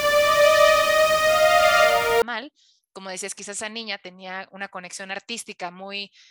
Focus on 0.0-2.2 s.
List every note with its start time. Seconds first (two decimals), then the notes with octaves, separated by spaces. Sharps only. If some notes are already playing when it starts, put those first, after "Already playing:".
Already playing: D5
0.11 D#5
1.23 F5
1.50 D5
1.79 A#4